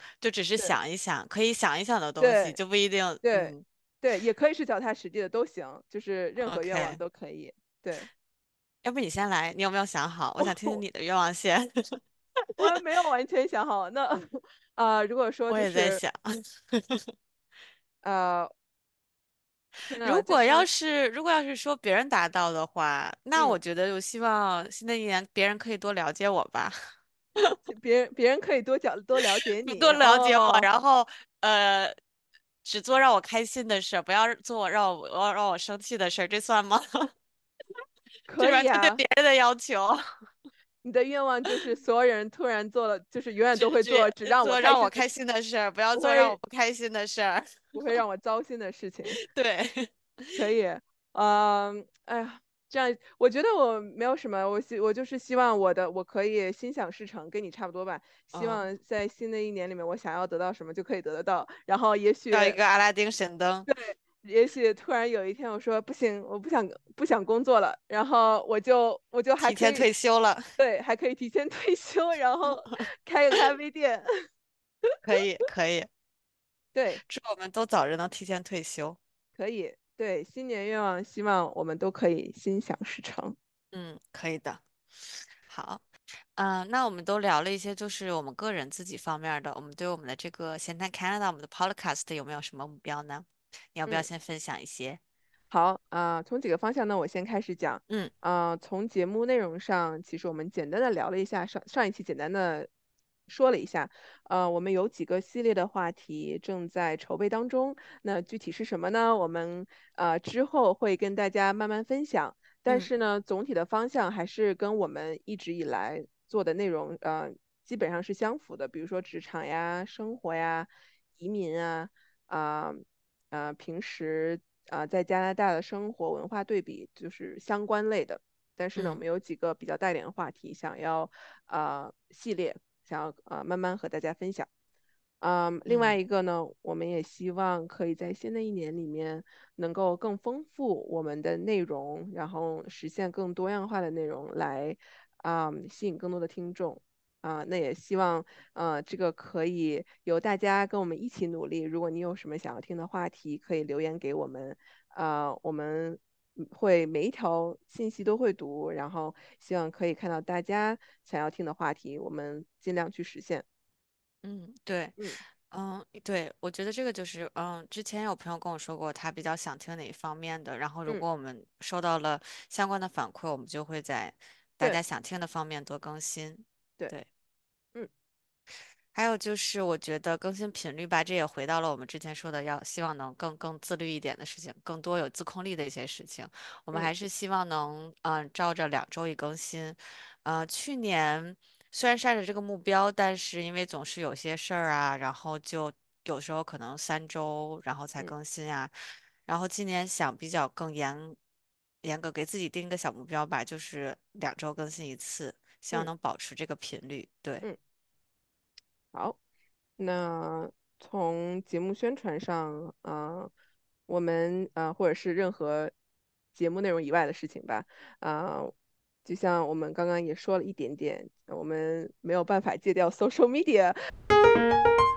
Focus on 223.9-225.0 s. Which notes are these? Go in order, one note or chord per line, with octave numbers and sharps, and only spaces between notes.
G#4
A#4
A#3
G#5
A#4
C6